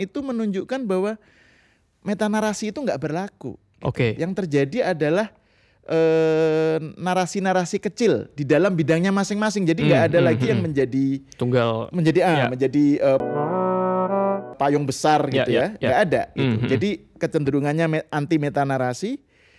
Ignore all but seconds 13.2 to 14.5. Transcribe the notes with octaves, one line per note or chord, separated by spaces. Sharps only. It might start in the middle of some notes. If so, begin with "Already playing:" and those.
Already playing: B2 A3 D4 F#4 B4
D3
F#3
G3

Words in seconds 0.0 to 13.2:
itu menunjukkan bahwa metanarasi itu nggak berlaku. Oke. Yang terjadi adalah eh, narasi-narasi kecil di dalam bidangnya masing-masing. Jadi nggak Hmm, ada hmm, lagi yang hmm. menjadi Tunggal. menjadi ah Ya. menjadi eh,